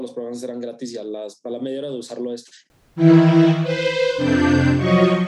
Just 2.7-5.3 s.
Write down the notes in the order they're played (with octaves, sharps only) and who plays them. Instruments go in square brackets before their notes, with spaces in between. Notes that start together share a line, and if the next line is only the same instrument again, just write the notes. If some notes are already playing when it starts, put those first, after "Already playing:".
[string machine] D#3 E3 E4
B4 C5
F2 C3 D4 G6
F3 F#3 D#5 C#6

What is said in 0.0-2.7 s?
los programas eran gratis y a, las, a la media hora de usarlo es